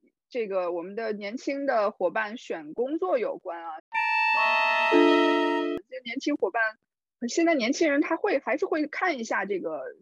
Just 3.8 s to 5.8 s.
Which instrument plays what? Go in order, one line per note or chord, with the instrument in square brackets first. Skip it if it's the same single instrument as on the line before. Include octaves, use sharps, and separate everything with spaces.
[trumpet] A5 [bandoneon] A#5 [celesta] D7
[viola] D#5 E5 [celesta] C#6
[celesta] D4 F4 A4